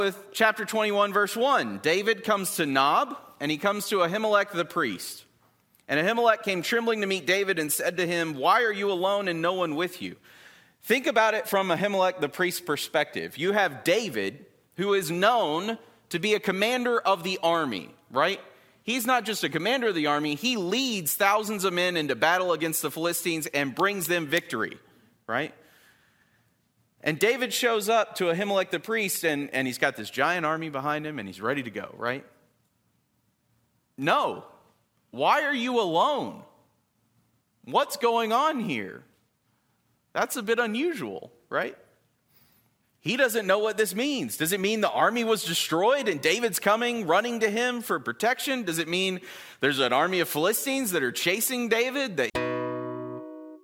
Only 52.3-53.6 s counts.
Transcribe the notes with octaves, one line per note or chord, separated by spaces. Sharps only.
B2 D#4 B4